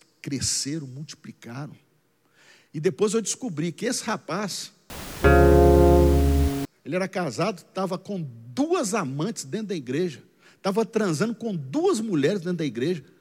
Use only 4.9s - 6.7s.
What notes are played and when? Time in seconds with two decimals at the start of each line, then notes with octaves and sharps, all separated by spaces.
5.24 D2 C#3 F3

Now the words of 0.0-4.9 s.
cresceram, multiplicaram. E depois eu descobri que esse rapaz,